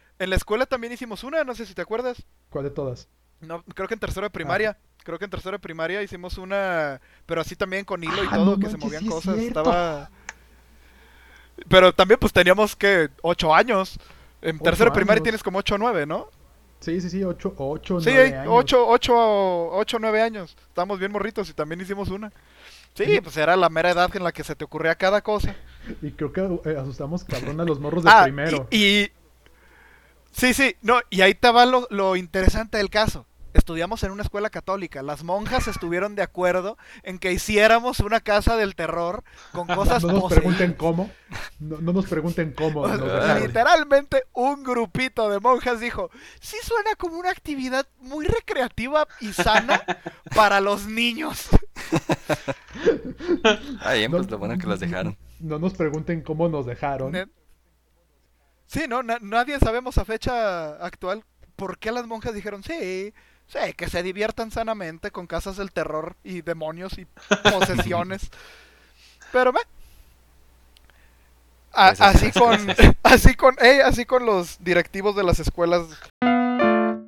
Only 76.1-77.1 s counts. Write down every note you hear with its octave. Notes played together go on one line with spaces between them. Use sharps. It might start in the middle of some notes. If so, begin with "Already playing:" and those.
B3 F5
A3 F4 D5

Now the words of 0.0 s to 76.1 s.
en la escuela también hicimos una, no sé si te acuerdas. ¿Cuál de todas? No, creo que en tercero de primaria. Ah. Creo que en tercero de primaria hicimos una, pero así también con hilo y ah, todo, que se movían cosas. Estaba pero también pues teníamos que 8 años. En tercero primaria tienes como 8 o 9, ¿no? Sí, sí, sí, 8 o 8 Sí, 8 8 9 años. Estábamos bien morritos y también hicimos una. Sí, pues era la mera edad en la que se te ocurría cada cosa. Y creo que eh, asustamos cabrón a los morros de ah, primero. Y, Sí, sí, no, y ahí te va lo, lo interesante del caso estudiamos en una escuela católica. Las monjas estuvieron de acuerdo en que hiciéramos una casa del terror con cosas No nos pregunten cómo. No, nos pregunten cómo. literalmente un grupito de monjas dijo, sí suena como una actividad muy recreativa y sana para los niños. Ay, pues lo bueno que los dejaron. No nos pregunten cómo nos dejaron. Sí, no, nadie sabemos a fecha actual por qué las monjas dijeron, sí, Sí, que se diviertan sanamente con casas del terror y demonios y posesiones. Pero ve. así con así con así con los directivos de las escuelas